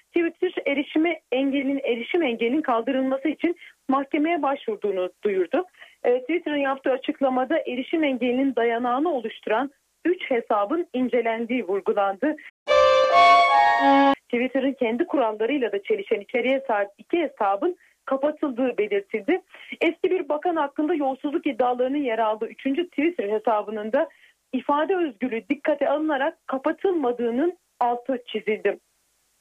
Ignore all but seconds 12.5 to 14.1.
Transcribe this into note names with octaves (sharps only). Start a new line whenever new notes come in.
C5 D5
F5 C#6
G#5 A#5
C#4